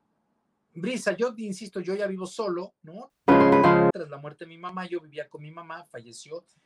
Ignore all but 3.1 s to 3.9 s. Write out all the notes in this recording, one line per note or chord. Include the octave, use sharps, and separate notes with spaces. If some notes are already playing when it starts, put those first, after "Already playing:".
C#3 F3 G#3 B4
C5
B4
C#3 F3 G#3 C5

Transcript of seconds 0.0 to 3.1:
Brisa, yo insisto, yo ya vivo solo, ¿no?